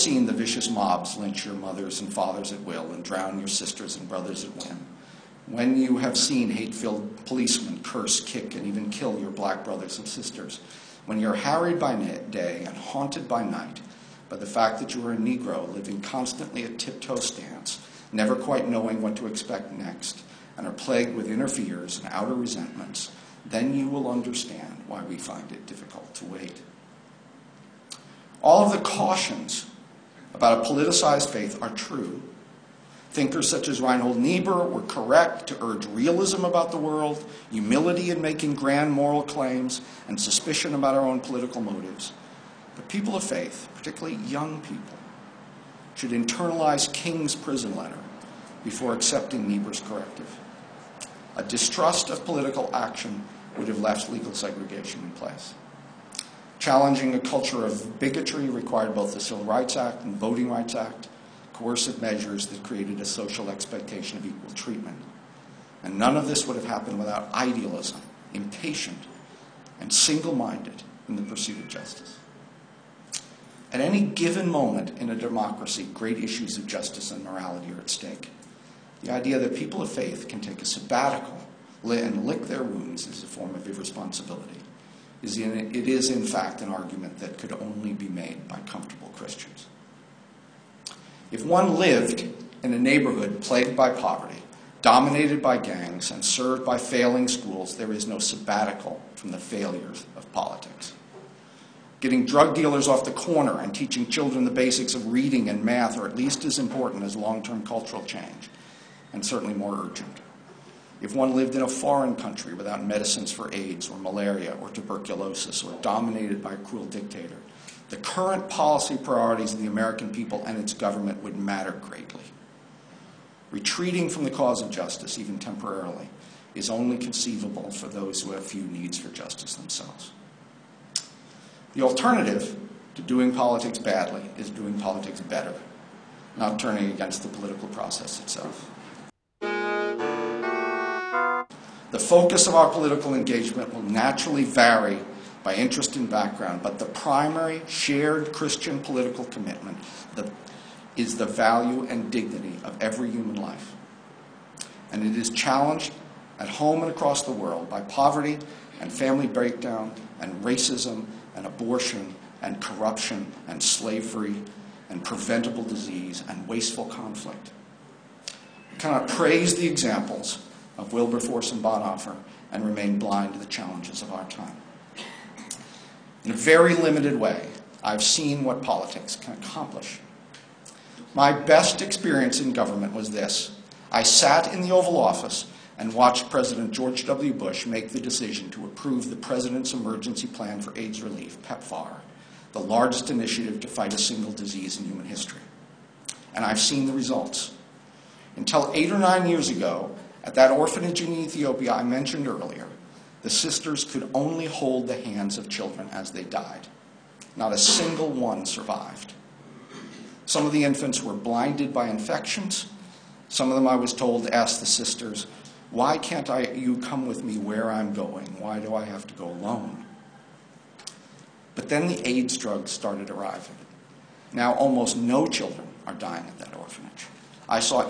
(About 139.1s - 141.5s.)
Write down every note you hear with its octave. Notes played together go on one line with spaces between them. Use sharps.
A#2 G#3
A2 D3 B3
A3 F#4 G4
B3 F4 F5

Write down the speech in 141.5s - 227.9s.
The focus of our political engagement will naturally vary by interest and background, but the primary shared Christian political commitment the, is the value and dignity of every human life. And it is challenged at home and across the world by poverty and family breakdown and racism and abortion and corruption and slavery and preventable disease and wasteful conflict. Cannot praise the examples of Wilberforce and Bonhoeffer and remain blind to the challenges of our time. In a very limited way, I've seen what politics can accomplish. My best experience in government was this I sat in the Oval Office and watched President George W. Bush make the decision to approve the President's Emergency Plan for AIDS Relief, PEPFAR, the largest initiative to fight a single disease in human history. And I've seen the results. Until eight or nine years ago, at that orphanage in Ethiopia I mentioned earlier, the sisters could only hold the hands of children as they died. Not a single one survived. Some of the infants were blinded by infections. Some of them I was told asked the sisters, Why can't I, you come with me where I'm going? Why do I have to go alone? But then the AIDS drugs started arriving. Now almost no children are dying at that orphanage. I saw